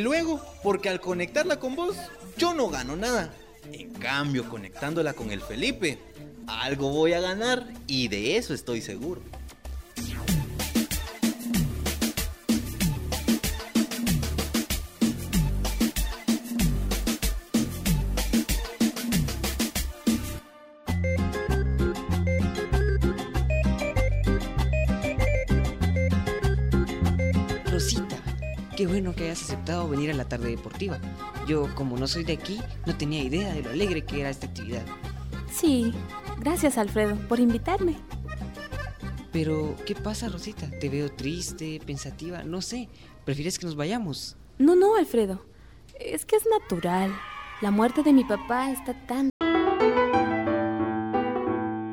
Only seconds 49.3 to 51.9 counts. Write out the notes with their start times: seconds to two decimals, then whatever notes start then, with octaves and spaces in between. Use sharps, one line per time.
49.41 E4
49.54 F#4
49.67 G4
49.80 B3 A4
49.97 B4
50.13 A2 G5
50.30 E5
50.46 A2 D5
50.79 A2
51.13 B3 G4
51.35 F#4
51.46 A2